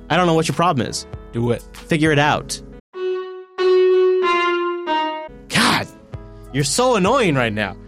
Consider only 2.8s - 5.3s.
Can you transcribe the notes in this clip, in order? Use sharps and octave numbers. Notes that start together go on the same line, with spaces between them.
F#4
F#4
F#4
F4
D#4